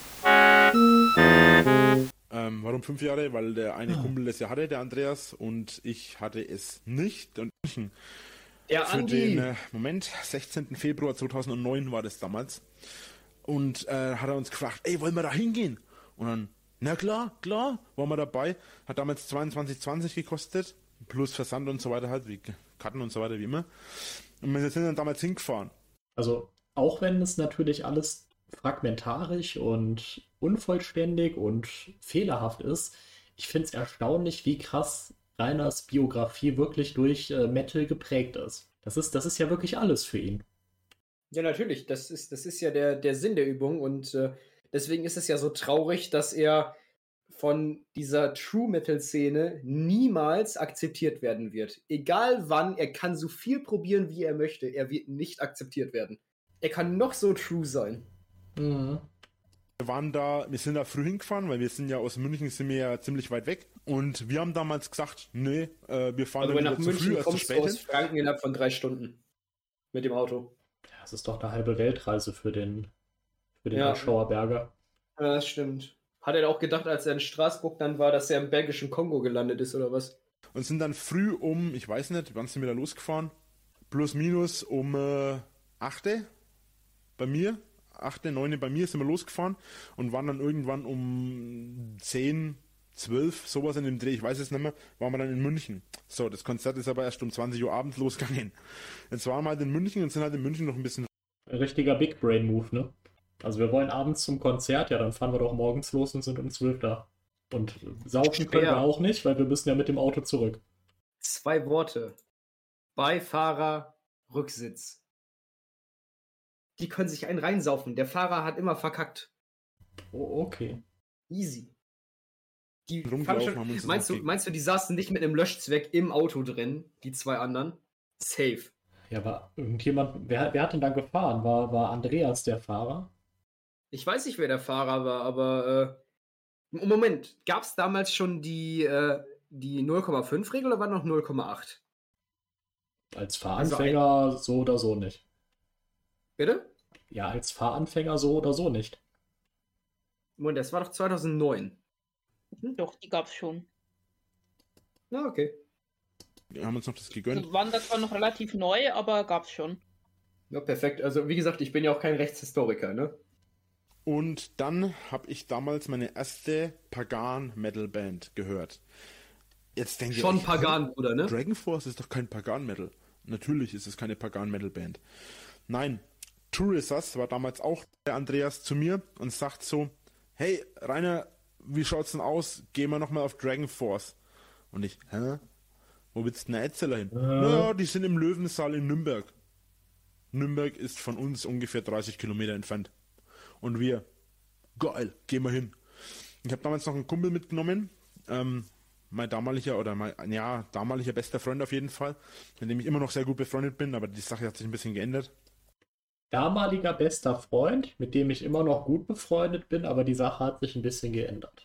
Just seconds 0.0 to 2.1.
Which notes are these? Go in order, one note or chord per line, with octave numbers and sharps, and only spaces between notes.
G#3 C#4 F#4
A#3 E6
E2 F3 D#4 A6
C3 G#3